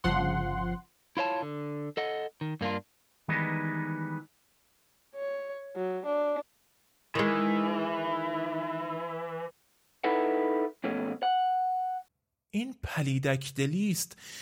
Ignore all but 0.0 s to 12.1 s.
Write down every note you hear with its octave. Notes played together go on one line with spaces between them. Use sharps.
G1 C#3 F3 F#5 C6
E4 F4 C#5 A5
D3
A4 D#5 F#5
D#3
G2 A#3 D4 F4
D#3 E3 G3 G#3 B3 D#4
C#5
F#3
D4
D#3 E3 G#3
D#4 E4 A4 B4 E5 F#5
F2 B2 A3 C#4
F#5